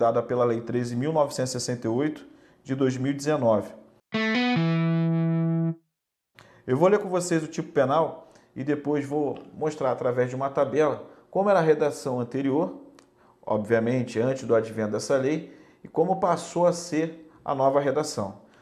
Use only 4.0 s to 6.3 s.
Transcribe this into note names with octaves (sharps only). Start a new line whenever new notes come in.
A3
B3
E3